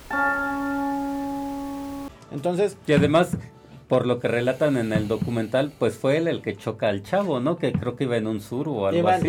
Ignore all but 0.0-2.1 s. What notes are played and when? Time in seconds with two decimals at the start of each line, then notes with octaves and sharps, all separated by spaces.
0.10 C#4 A5